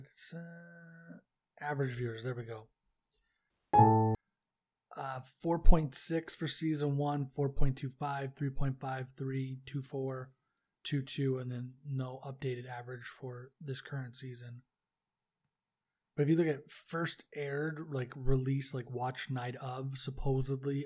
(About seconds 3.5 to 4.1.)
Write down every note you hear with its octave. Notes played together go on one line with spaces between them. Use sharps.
G#5
A2 A5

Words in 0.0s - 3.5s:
it's uh, average viewers. There we go.